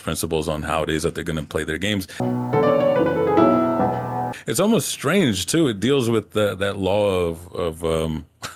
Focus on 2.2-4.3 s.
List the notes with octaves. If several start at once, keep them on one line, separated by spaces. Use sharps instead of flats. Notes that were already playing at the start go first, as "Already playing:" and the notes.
Already playing: B1 B2 F#3
E2 D3 F#3 A4
D5
C#5
C#5
F#1 F#2 E3 B4
B4
A4
G#4
B1 B2 F#3 E4
E1 E2 B2 F#3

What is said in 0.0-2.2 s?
principles on how it is that they're going to play their games.